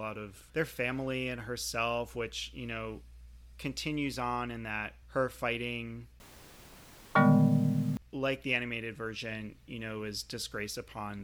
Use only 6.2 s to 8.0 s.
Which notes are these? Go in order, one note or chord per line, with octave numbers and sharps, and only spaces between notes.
A#2 D3 D#3 G3 G#3 B3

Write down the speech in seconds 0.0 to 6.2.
out of their family and herself which you know continues on in that her fighting